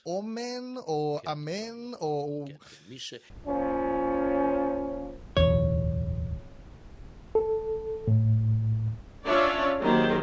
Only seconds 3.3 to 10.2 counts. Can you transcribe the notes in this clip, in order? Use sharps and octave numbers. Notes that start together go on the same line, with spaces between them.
A#2 F3 C#4
D1 B1 E2 C#5
A4
A2
C#4 D4 F4 C#5 D5 E5
D#3 F#3 A#3 G4 G#4 C5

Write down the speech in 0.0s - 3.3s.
אומן, או כן. אמן, או... כן, כן, ש...